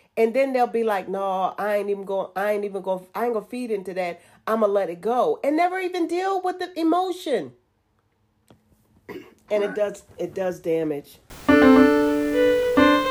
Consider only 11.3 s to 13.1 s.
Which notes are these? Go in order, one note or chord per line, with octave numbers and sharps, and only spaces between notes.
D4 A4
C4
D4
B4
D4 C5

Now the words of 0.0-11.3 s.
and then they'll be like, no, I ain't even going, I ain't even going, I ain't going to feed into that. I'm going to let it go and never even deal with the emotion. And it does, it does damage.